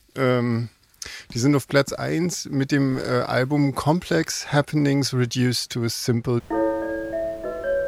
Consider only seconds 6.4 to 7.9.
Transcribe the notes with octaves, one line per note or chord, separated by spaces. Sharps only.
E4 A4 C#5 F5
D5
E5
F#4 B4 D#5
C#5